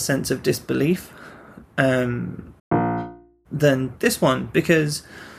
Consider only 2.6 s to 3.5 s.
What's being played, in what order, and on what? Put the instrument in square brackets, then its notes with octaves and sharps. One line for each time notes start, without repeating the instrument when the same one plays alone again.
[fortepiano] A#1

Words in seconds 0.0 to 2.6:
sense of disbelief um,